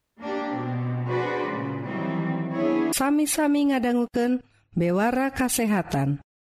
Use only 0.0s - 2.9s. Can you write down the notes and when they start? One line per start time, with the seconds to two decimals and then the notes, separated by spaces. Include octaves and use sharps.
0.21 A#3 D4 G4
0.53 B2 C4
1.07 D4 F#4 G#4 B4 C5 D5
1.43 A#2 C#3
1.84 D#3 E3 F#3 G3 C4
2.54 B3 D4 E4 G#4 C#5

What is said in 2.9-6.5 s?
sami-sami ngadangguken bewara kasehatan.